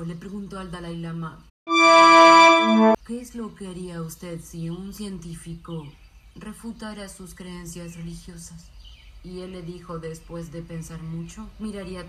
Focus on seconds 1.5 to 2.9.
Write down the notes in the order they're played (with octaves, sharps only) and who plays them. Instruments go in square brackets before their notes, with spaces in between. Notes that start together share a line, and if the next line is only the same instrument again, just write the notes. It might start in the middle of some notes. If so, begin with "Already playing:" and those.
[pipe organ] E4 D6
A3